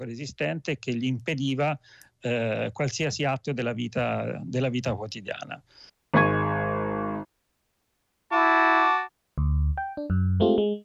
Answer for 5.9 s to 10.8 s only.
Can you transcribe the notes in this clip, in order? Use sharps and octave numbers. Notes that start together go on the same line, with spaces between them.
G#1 G#3 C#6 G#6 D#7
E4 F#4 A5 D6
D2
G5
D4
F#2
G#3 A3 C4 F4 G4
G#3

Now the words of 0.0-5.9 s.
resistente e che gli impediva eh, qualsiasi atto della vita, della vita quotidiana.